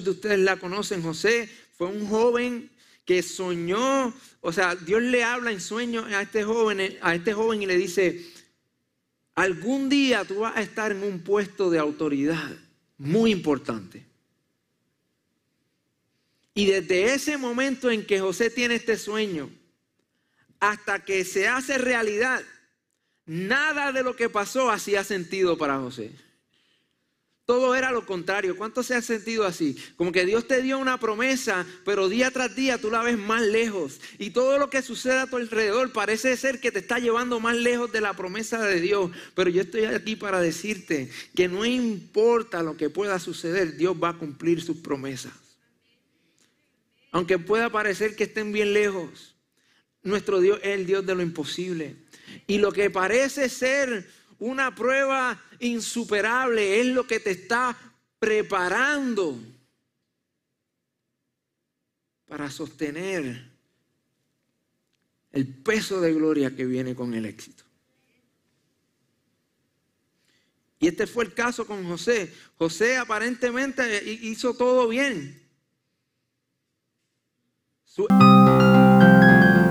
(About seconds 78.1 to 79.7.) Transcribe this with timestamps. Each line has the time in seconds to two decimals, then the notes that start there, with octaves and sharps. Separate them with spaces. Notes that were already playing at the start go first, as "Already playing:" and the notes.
Already playing: G3 C4
78.20 C3 D#6
78.46 C2
78.60 F6
78.74 C4
79.00 F3 G6
79.22 G#6
79.28 D2
79.41 G6
79.55 F3